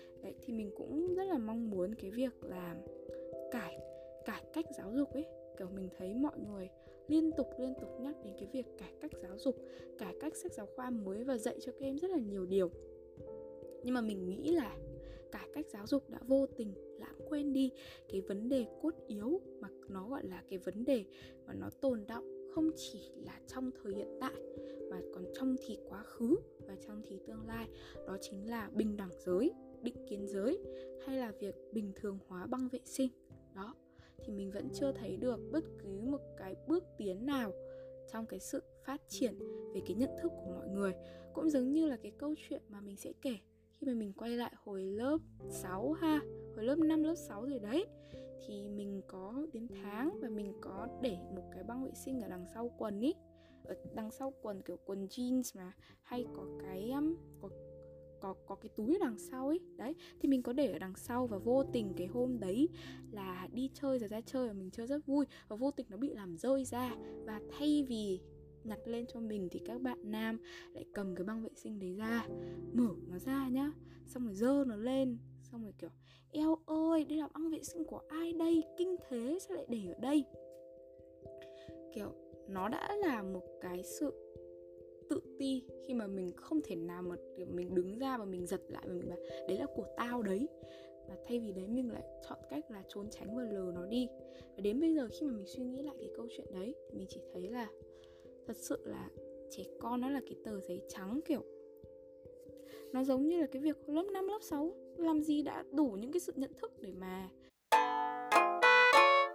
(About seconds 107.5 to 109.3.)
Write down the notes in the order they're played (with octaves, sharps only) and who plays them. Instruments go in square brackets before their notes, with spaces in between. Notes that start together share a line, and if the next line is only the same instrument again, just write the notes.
[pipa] D3 B3 A5
G#3 C4 F4
[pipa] A3 [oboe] B4
[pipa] F4 A4 D5 [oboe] C#5